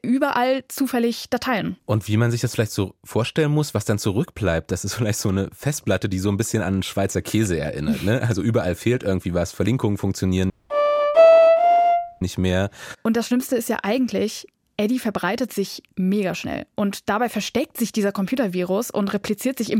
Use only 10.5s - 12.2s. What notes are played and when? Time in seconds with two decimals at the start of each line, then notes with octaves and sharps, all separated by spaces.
10.72 D5
11.16 E5
11.58 F5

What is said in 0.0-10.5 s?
überall zufällig Dateien. Und wie man sich das vielleicht so vorstellen muss, was dann zurückbleibt, das ist vielleicht so eine Festplatte, die so ein bisschen an Schweizer Käse erinnert. Ne? Also überall fehlt irgendwie was, Verlinkungen funktionieren